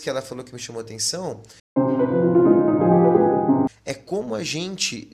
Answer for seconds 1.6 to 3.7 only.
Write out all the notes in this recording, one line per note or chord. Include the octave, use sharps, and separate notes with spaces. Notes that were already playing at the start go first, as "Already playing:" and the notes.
C3 C5
B4
F3
F4
F4
G#3 D#4
D#4
F3 G#4
G4
B4
G#3 G#4
C3